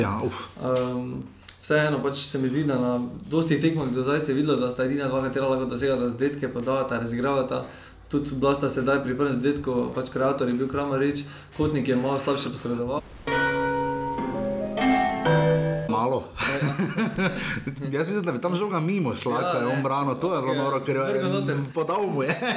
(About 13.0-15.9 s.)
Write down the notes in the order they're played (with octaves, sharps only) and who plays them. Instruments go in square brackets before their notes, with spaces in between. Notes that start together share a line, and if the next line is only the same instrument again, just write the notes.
[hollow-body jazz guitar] C#3 [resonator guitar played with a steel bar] A#4 B4 [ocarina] A#5
[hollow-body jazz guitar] G#2 C3 F3
[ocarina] C#5
D#5
[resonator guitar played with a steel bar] A3 C4 [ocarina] F#5
[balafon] D#3 B4 [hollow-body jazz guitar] E4 [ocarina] D5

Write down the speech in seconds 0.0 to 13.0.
Ja, um, vseeno pač se mi zdi, da na dosti tekmah do zdaj se je videlo, da sta edina dva, katera lahko dosegata zdetke, pa da ta tudi blasta sedaj pri prvem zdetku, pač kreator je bil Kramarič, kotnik je malo slabše posredoval.